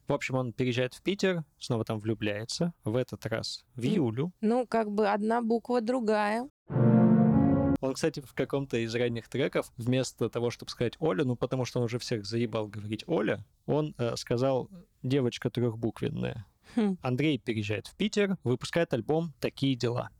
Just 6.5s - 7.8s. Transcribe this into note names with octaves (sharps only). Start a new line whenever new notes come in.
B2 D3 F3 A3 A#3
G1 E2 F3 C#4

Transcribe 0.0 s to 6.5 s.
В общем, он переезжает в Питер, снова там влюбляется, в этот раз в Мгм. Юлю. Ну, как бы одна буква другая.